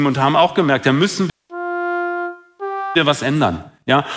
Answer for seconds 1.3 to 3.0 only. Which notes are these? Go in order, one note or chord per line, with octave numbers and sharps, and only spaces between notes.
F4
G4